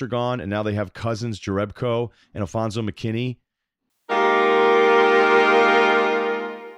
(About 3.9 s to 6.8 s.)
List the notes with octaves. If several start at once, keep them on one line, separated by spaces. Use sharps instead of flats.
G#3 A#3 D#4 F4 G4 A#4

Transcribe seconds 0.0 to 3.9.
are gone, and now they have Cousins, Jerebko, and Alfonzo McKinnie.